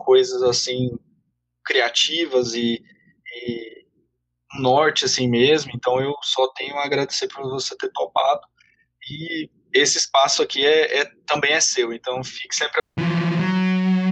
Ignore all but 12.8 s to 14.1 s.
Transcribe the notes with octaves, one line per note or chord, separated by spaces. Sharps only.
E3 F3
F#3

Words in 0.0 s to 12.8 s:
coisas assim criativas e, e norte assim mesmo, então eu só tenho a agradecer por você ter topado e esse espaço aqui é, é também é seu, então fique sempre